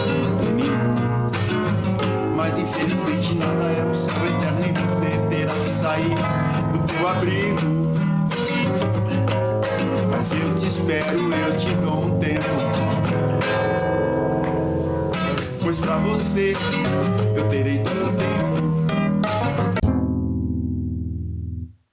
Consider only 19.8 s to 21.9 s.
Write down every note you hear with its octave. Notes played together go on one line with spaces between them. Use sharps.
E2 G#2 B2 C4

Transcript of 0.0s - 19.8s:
menino. Mas infelizmente nada é céu eterno e você terá que sair do teu abrigo. Mas eu te espero, eu te dou um tempo. Pois pra você eu terei todo o tempo do